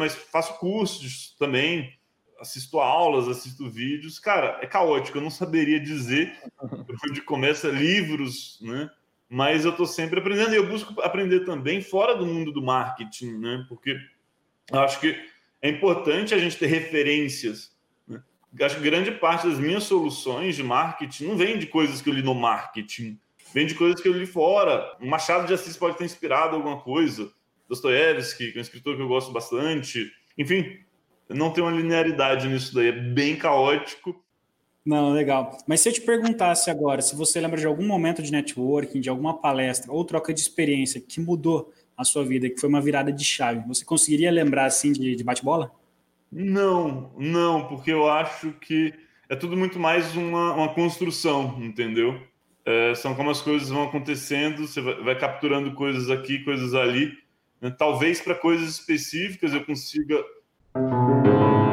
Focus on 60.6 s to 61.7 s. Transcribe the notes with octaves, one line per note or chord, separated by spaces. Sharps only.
C3
B2
C#3
G#2
A2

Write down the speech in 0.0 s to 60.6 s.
mas faço cursos também, assisto aulas, assisto vídeos, cara, é caótico, eu não saberia dizer onde começa livros, né? Mas eu estou sempre aprendendo e eu busco aprender também fora do mundo do marketing, né? Porque eu acho que é importante a gente ter referências. Né? Acho que grande parte das minhas soluções de marketing não vem de coisas que eu li no marketing, vem de coisas que eu li fora. O Machado de Assis pode ter inspirado alguma coisa. Dostoiévski, que é um escritor que eu gosto bastante. Enfim, não tem uma linearidade nisso daí, é bem caótico. Não, legal. Mas se eu te perguntasse agora, se você lembra de algum momento de networking, de alguma palestra ou troca de experiência que mudou a sua vida, que foi uma virada de chave, você conseguiria lembrar assim de, de bate-bola? Não, não, porque eu acho que é tudo muito mais uma, uma construção, entendeu? É, são como as coisas vão acontecendo, você vai, vai capturando coisas aqui, coisas ali. Né? Talvez para coisas específicas eu consiga